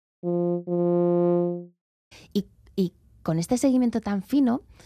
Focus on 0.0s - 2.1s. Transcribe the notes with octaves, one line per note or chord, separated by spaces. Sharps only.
F3
F3